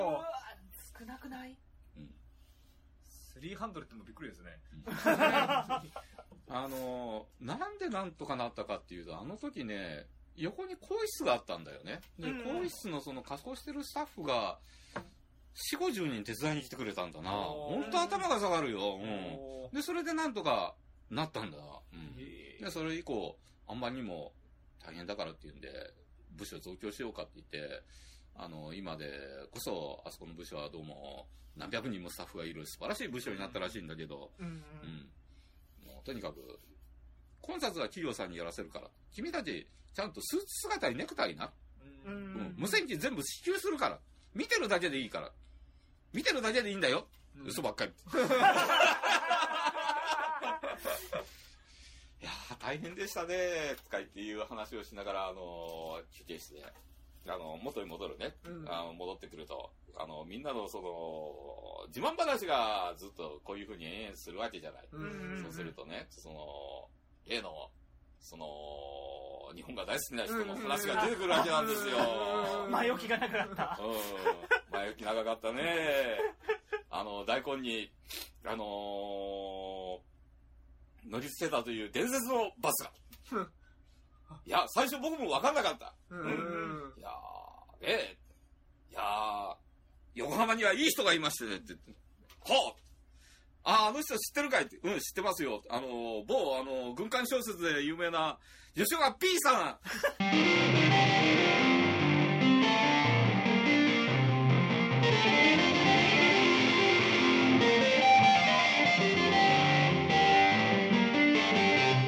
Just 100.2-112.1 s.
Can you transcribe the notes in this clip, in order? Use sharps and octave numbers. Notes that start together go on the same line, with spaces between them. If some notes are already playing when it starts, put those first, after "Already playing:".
Already playing: G3
A#3 D#4
F4
C3
D#3 D#4
G3 G4
G4
A#3
D#4
G3 F4
C4
G2
D3
G3
C4
A#3 A4
D4
A#2
G3
A#3
D4
A#3
C3
C3
F3
A#3
C3
A#4
A3 A4
G4
D4
D#4
F2 F4
D3 F4
G4
A3 F4
G4
D4
F4
G4
C4
F4
A2 G4
F4
A2 G4
F4
A3 G4
F4
C4
A2
A#3 A#4
D4 C5
A2 G5
F3 G5
F5
A#3 D#5
F5
D4
F3 F5
G4
F2
F4
F2
G4
D3
F3
F2
A#3 G4
D4
A2
G3
A#3
D4
G3 A4
D4 G4
C3 G4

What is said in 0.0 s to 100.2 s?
わ少なくない？うん。300ってもびっくりですね。あの、なんでなんとかなったかっていうと、あの時ね、横に更衣室があったんだよね。で、うん更衣室のその仮装してるスタッフが、4、50人手伝いに来てくれたんだな。おーほんと頭が下がるよ。うん。で、それでなんとかなったんだ。うん。で、それ以降、あんまりにも大変だからっていうんで、部署増強しようかって言って、あの、今でこそ、あそこの部署はどうも、何百人もスタッフがいる素晴らしい部署になったらしいんだけど、うんううんん。もうとにかく、コンサートは企業さんにやらせるから、君たち、ちゃんとスーツ姿にネクタイな。ううん。無線機全部支給するから。見てるだけでいいから。見てるだけでいいんだよ。うん嘘ばっかり。いやー、大変でしたね、とか言っていう話をしながら、あのー休憩室で、あの、元に戻るね、うんあの戻ってくると、あの、みんなのその、自慢話がずっとこういう風にするわけじゃない。うんそうするとね、その、例の、その、日本が大好きな人の話が出てくるわけなんですよ。うん前置きがなくなった。うん。前置き長かったね。あの、大根に、あのー乗り付けたという伝説のバスが。いや、最初僕も分かんなかった。うん。いやー、ねえ、いやー、横浜にはいい人がいましてねって言って、はあ、あ、あの人知ってるかい？って、うん、知ってますよ。あの、某、あの、軍艦小説で有名な、吉岡 P さん、